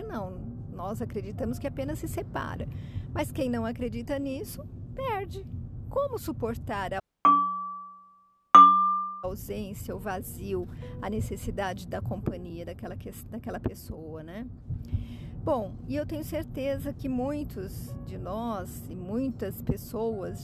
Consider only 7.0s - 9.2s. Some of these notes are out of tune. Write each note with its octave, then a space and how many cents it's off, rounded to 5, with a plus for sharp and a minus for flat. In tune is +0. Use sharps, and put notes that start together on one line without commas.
D6 -25
D6 +25